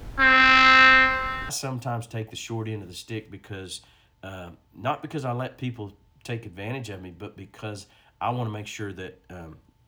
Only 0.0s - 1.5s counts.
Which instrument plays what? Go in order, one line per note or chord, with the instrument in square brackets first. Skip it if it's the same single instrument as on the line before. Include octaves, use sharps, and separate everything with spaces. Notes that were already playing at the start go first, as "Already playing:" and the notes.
[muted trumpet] C4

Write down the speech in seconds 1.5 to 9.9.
sometimes take the short end of the stick because uh, not because I let people take advantage of me, but because I want to make sure that um,